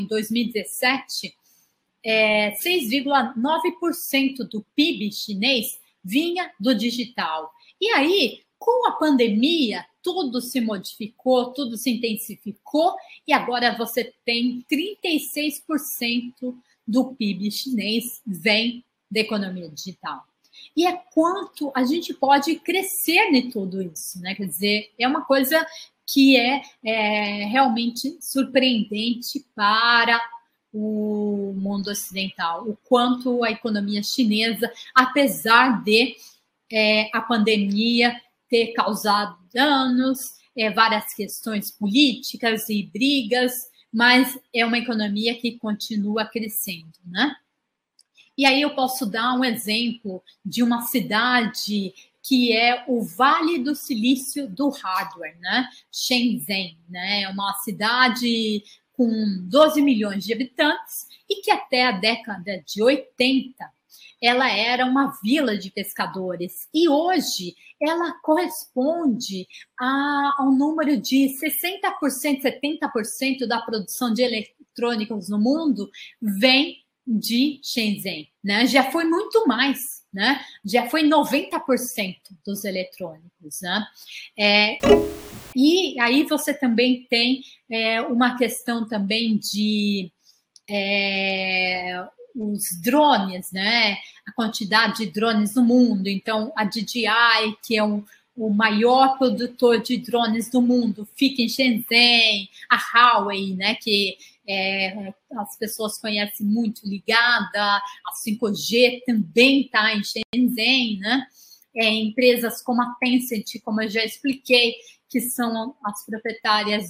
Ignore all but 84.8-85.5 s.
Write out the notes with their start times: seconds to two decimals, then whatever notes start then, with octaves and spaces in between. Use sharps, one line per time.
84.83 C#5
84.86 D4
84.89 G#4
84.92 E4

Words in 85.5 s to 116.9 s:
e aí você também tem é, uma questão também de é, os drones, né? A quantidade de drones no mundo. Então, a DJI, que é um, o maior produtor de drones do mundo, fica em Shenzhen, a Huawei, né? Que é, as pessoas conhecem muito ligada, a 5G também está em Shenzhen, né? É, empresas como a Tencent, como eu já expliquei, que são as proprietárias